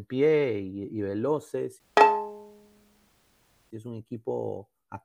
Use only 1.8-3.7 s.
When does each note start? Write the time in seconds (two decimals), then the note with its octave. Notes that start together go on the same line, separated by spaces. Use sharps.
1.97 G#3 A5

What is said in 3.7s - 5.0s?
y es un equipo a